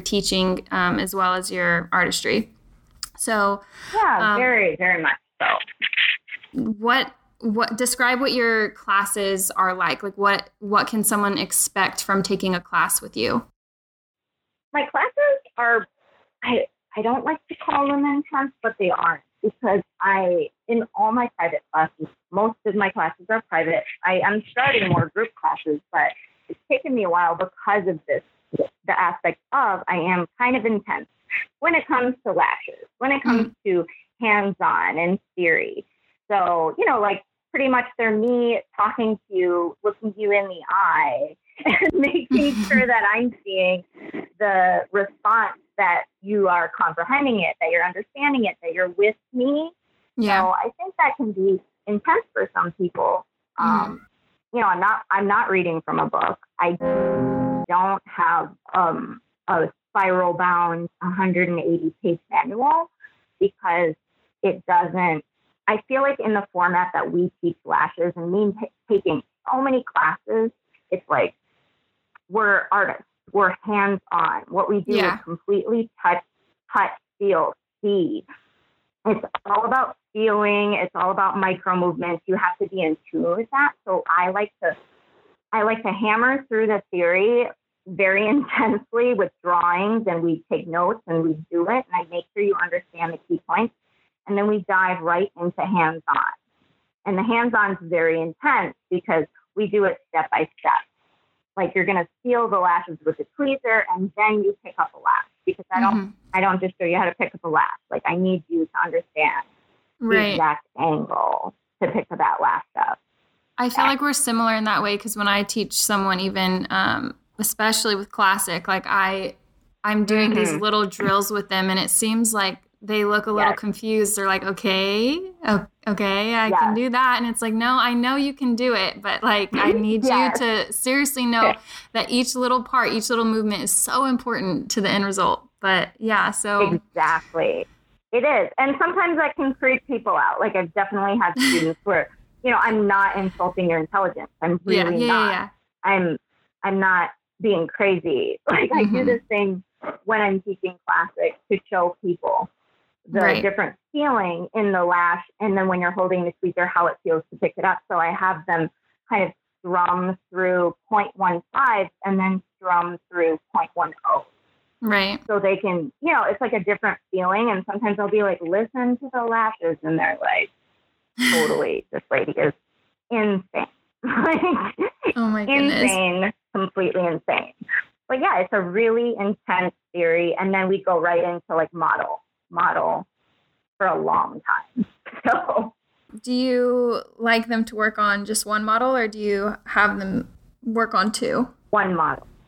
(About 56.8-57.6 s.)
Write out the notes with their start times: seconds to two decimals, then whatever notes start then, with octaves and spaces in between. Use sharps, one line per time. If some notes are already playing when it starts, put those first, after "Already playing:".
Already playing: F3 G#3 C4
56.95 G3
57.15 C3
57.35 C3